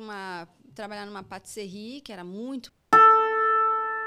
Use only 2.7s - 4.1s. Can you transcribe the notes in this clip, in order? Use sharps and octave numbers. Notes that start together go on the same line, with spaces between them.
A4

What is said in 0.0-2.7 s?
uma. trabalhar numa patisserie, que era muito